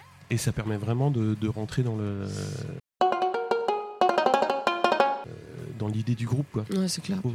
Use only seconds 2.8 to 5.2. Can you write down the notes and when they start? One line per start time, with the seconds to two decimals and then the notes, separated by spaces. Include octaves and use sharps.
3.01 F#4
3.12 F4
3.22 F#4
3.34 A#4
3.51 A#4
3.68 G#4
4.01 F#4
4.09 F4
4.18 D#4
4.26 C4
4.34 C#4
4.42 D#4
4.50 C#4
4.67 F4
4.84 F4
4.92 D#4
5.00 C#4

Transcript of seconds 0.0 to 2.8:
et ça permet vraiment de, de rentrer dans le